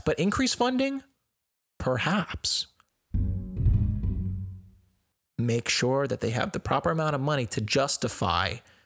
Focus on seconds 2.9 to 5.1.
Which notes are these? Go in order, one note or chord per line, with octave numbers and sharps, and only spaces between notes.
F#2
C3
A#2
G#2
F#2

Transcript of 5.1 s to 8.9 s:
Make sure that they have the proper amount of money to justify